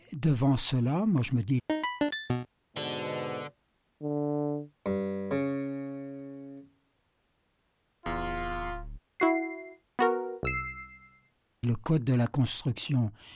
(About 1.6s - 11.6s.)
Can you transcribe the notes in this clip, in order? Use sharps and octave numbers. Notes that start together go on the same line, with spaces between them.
D#4
B5
D4
A6
B2
G#2 B2 D3
D3
G2
C#3
D1 E2 F4
E4 F#4 C7
B3 F#4 A#4
C2 E6 C7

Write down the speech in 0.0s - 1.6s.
devant cela, moi je me dis